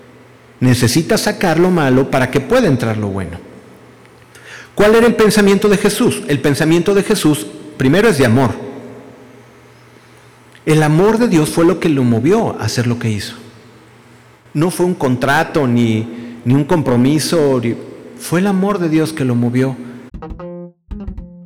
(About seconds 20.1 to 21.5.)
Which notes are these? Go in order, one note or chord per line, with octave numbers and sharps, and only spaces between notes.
D3
D#3
E3
F3
G#3
G3
F#3
F3